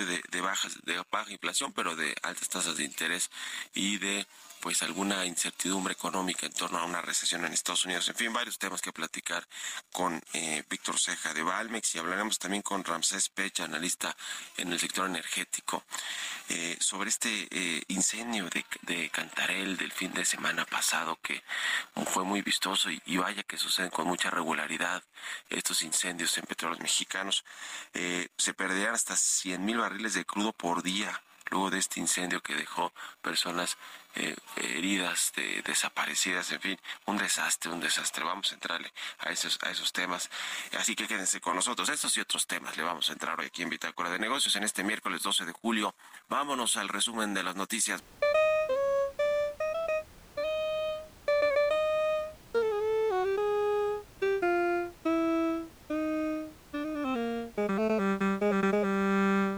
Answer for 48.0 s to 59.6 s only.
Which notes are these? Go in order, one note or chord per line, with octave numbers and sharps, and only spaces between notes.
D5
D#5
C5
C#5
D5
D#5
E5
D#5
D5
D#5
D5
D5
C#5
D5
D#5
A#4
A4
G#4
A4
F#4
G4
G#4
G4
F4
E4
D#4
D4
D#4
D4
C4
A#3
G#3
G3
A3
A3
G3
G3
G#3
G3
G3
G#3
G3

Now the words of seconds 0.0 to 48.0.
de, de bajas, de baja inflación, pero de altas tasas de interés y de pues alguna incertidumbre económica en torno a una recesión en Estados Unidos. En fin, varios temas que platicar con eh, Víctor Ceja de Valmex y hablaremos también con Ramsés Pecha, analista en el sector energético, eh, sobre este eh, incendio de, de, Cantarel del fin de semana pasado que fue muy vistoso y, vaya que suceden con mucha regularidad estos incendios en petróleos mexicanos. se perderían hasta 100 mil barriles de crudo por día luego de este incendio que dejó personas eh, heridas, de, desaparecidas, en fin, un desastre, un desastre. Vamos a entrarle a esos, a esos temas. Así que quédense con nosotros. Estos y otros temas le vamos a entrar hoy aquí en Bitácora de Negocios en este miércoles 12 de julio. Vámonos al resumen de las noticias